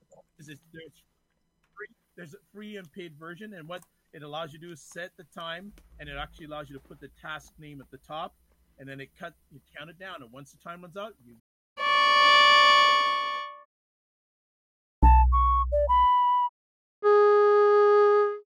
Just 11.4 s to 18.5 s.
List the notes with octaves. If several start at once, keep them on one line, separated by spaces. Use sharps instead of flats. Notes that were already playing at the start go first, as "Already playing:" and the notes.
D5 C#6
B1 A5
C#6
D5
B5
G#4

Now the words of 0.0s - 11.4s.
is it, there's free, there's a free and paid version, and what it allows you to do is set the time, and it actually allows you to put the task name at the top, and then it cut you count it down, and once the time runs out, you